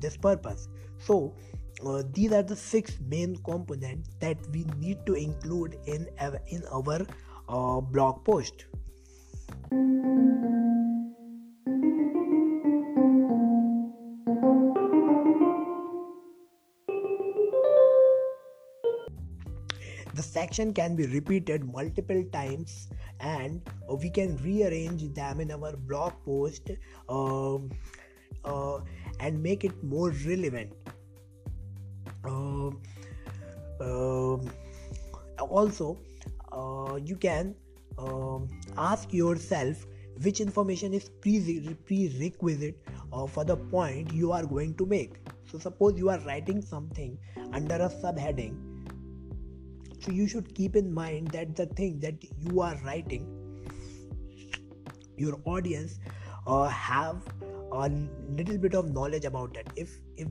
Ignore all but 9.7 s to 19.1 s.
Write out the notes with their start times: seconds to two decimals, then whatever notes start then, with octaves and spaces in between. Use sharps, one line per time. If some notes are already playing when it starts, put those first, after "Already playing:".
9.72 C4
10.04 C4
10.17 A#3
10.43 A#3
11.67 C4
11.83 D#4
11.99 D4
12.15 F4
12.32 D#4
12.64 D4
12.97 C4
13.29 A#3
14.27 A#3
14.43 C4
14.76 G4
14.93 D#4
15.08 D4
15.26 D#4
15.41 F4
16.89 G4
17.04 G4
17.20 G4
17.37 G#4
17.53 C5
17.64 D5
17.77 C5
18.84 A#4